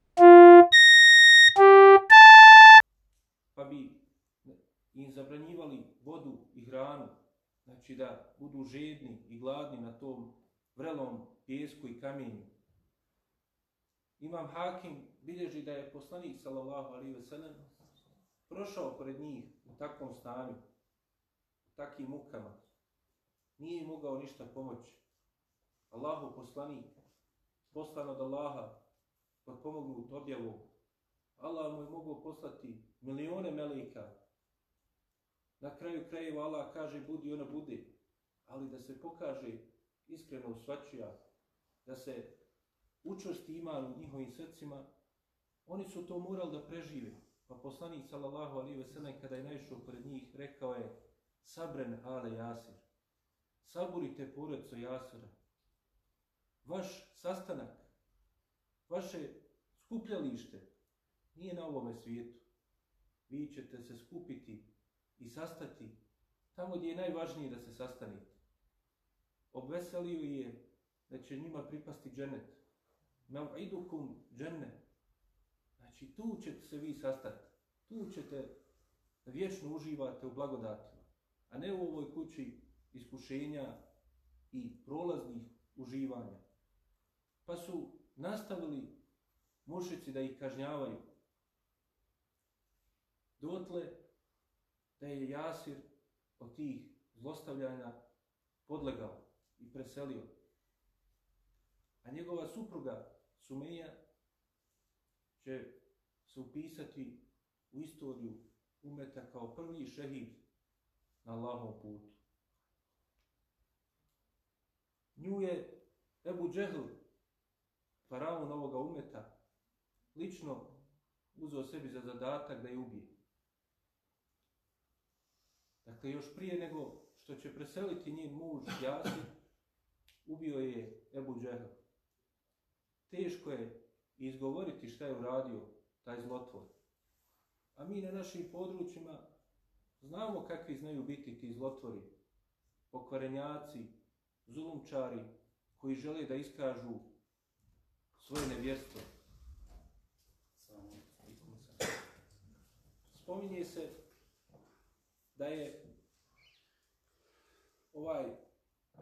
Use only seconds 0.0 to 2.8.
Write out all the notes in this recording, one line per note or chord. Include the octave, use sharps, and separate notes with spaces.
F4
A#6
G4
A5